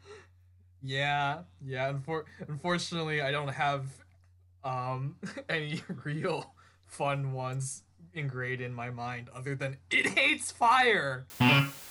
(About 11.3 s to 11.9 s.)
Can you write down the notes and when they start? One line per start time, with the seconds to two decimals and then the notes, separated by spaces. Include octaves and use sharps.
11.41 B2
11.48 C#3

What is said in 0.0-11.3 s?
Yeah, yeah. Unfor- unfortunately, I don't have um any real fun ones ingrained in my mind other than it hates fire.